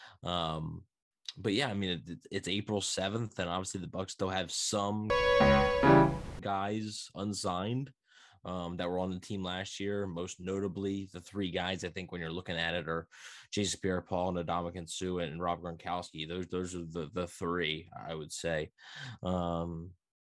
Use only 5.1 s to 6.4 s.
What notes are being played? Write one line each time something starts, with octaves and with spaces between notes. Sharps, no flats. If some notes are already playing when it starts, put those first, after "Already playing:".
Already playing: B4 C#5
C#2
C#3 E3 G3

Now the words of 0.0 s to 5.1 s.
Um, but yeah, I mean, it, it's April 7th, and obviously the Bucks still have some